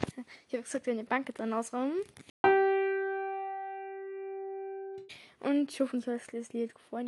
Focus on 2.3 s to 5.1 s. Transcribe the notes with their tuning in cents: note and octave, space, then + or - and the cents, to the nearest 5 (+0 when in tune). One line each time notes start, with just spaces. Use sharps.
G4 -20